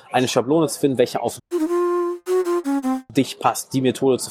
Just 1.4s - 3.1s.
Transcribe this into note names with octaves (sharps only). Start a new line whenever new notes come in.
F4
D#4
F4
F#4
F4
C#4
C4